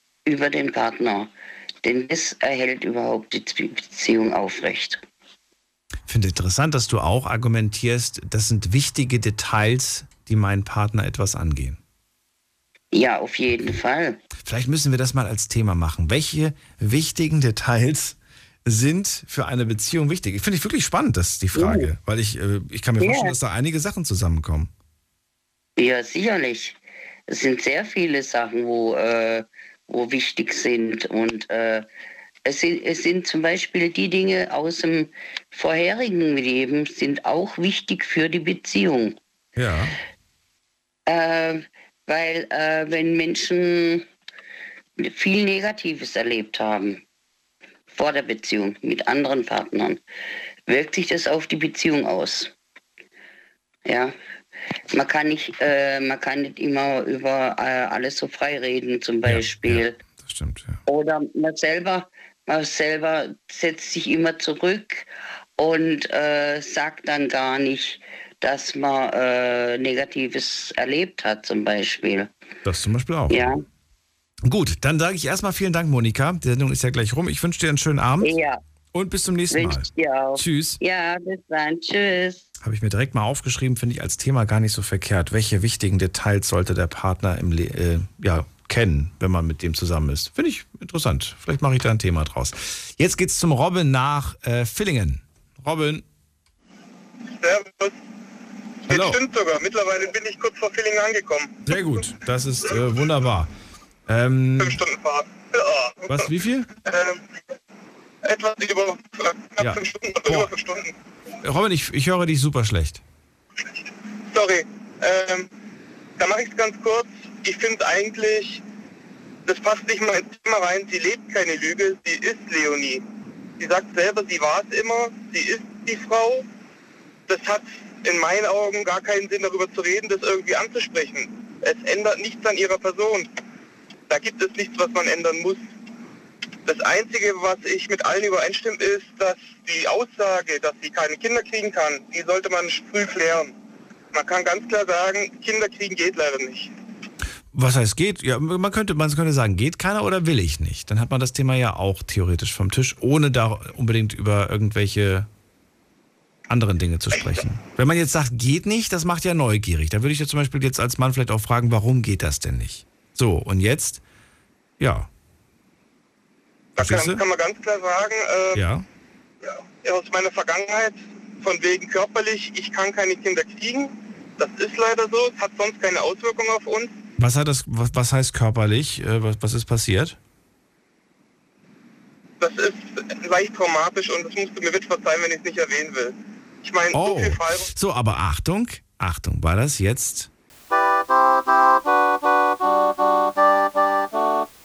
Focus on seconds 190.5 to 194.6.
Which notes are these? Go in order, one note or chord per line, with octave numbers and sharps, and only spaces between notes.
E4 G4 B4 D5
C4 E4 G4 C5
C4 E4 G4 C5
D4 F#4 B4
D4 F#4 B4
G3 D4 F#4
G3 D4 F#4
G3 D4 G4 D5
G3 D4 G4 D5
A3 D4 F#4